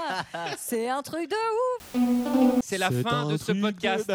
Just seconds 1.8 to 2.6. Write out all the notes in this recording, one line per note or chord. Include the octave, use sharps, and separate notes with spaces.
B3
D4
C4
B3